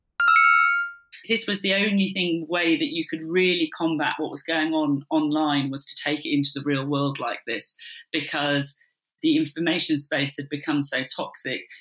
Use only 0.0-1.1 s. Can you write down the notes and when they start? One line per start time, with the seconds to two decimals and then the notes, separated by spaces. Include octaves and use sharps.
0.20 F6
0.28 E6
0.36 C#7
0.44 F6